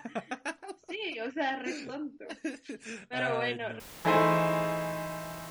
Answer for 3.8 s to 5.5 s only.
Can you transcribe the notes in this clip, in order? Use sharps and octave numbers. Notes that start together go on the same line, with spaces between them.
E3 A3 D#4 G#4 C5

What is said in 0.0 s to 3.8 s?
Ajá. Sí, o sea, re tonto. Pero Ay, bueno, no.